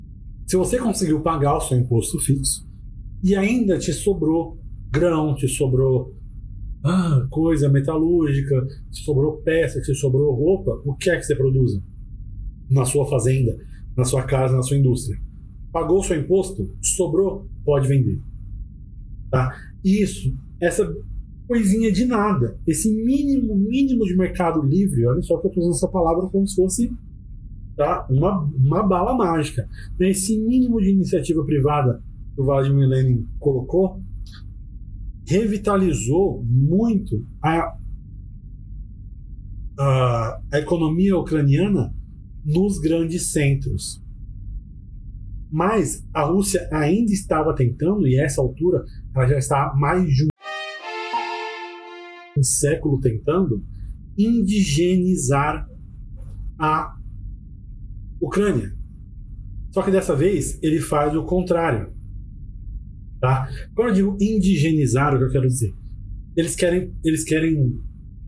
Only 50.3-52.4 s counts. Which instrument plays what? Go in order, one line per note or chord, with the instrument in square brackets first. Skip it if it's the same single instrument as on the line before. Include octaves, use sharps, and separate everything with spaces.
[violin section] G4 D#5
F4 A4
[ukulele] G#5 A#5
[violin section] F4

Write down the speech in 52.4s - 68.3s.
um século tentando, indigenizar a Ucrânia. Só que dessa vez ele faz o contrário. Tá? Quando eu digo indigenizar, o que eu quero dizer? Eles querem, eles querem